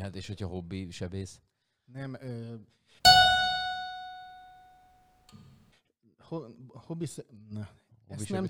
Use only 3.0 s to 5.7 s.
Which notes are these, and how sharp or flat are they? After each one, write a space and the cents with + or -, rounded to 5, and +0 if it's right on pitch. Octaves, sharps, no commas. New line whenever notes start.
F#5 -5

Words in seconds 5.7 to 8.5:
ho, hobbi, sze- na, ezt Hobbi nem sebész?